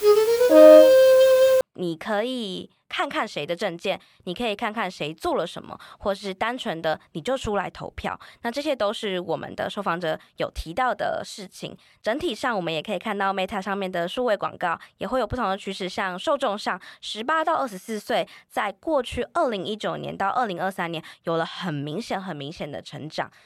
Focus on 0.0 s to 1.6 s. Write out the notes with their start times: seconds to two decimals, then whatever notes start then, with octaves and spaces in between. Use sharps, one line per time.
0.02 G#4
0.15 A4
0.26 A#4
0.38 B4
0.50 D#4 C5 C#5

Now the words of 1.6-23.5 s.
你可以看看谁的证件，你可以看看谁做了什么，或是单纯的你就出来投票。那这些都是我们的受访者有提到的事情。整体上，我们也可以看到 Meta 上面的数位广告也会有不同的趋势。像受众上，十八到二十四岁，在过去二零一九年到二零二三年有了很明显、很明显的成长。